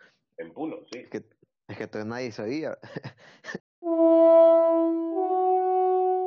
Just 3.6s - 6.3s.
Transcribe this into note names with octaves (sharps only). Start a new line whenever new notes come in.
E4
F#4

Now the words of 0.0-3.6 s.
En Puno, sí. Es que, es que nadie sabía.